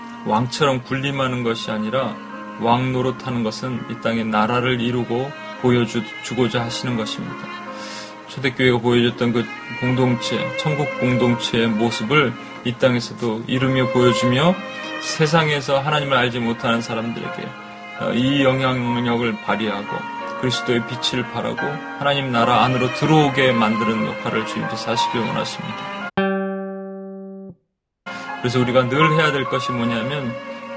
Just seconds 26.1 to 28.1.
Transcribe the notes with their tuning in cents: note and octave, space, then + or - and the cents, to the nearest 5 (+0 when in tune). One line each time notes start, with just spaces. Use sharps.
G3 -25 G5 +0